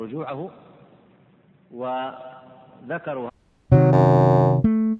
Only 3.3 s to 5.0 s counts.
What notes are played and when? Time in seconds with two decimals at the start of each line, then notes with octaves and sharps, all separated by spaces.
3.72 C3 D#3 F#3
3.93 F#2
4.64 A3